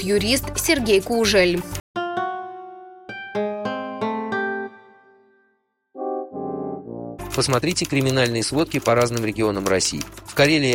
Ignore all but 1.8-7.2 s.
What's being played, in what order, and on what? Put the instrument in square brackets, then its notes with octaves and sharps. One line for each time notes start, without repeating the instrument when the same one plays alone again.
[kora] F4
F#4
G5
G#3
C4
A3
G4
[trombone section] C4 D#4 F#4 G4
F#2 D3 G#3 C4 G4
A#1 A#2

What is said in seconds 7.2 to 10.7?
Посмотрите криминальные сводки по разным регионам России. В Карелии